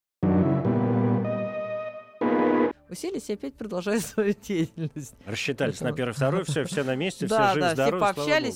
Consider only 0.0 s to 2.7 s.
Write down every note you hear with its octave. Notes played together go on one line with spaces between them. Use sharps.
F#2 D#3 F#3 D4
C#3 E4
A#2 G3 B3
D#5
A#3 B3 D#4 F4 G#4 B4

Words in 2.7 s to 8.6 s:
уселись и опять продолжают свою деятельность. Рассчитались на первый, второй, все, все на месте, все живы, да, все здоровы, слава пообщались,